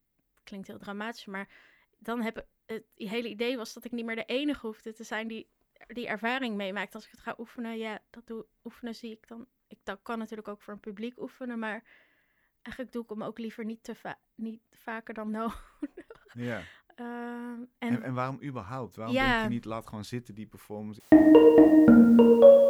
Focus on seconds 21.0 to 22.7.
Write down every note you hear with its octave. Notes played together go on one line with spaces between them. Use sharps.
D#4
A#4
D#4
A#3
A#4
C#5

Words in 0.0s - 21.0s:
klinkt heel dramatisch, maar dan heb ik, het hele idee was dat ik niet meer de enige hoefde te zijn die die ervaring meemaakt. Als ik het ga oefenen, ja, dat doe, oefenen zie ik dan. Ik dat kan natuurlijk ook voor een publiek oefenen, maar eigenlijk doe ik hem ook liever niet te va- niet vaker dan nodig. Ja. Ehm, en, En, en waarom überhaupt? Waarom Ja. denk je niet, laat gewoon zitten die performance.